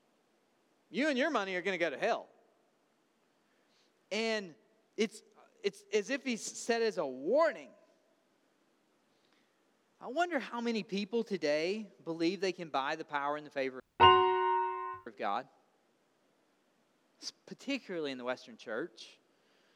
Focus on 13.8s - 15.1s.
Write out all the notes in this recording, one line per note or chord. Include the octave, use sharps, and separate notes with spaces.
F#4 A#5 C6 F7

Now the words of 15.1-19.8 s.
of God, particularly in the Western church.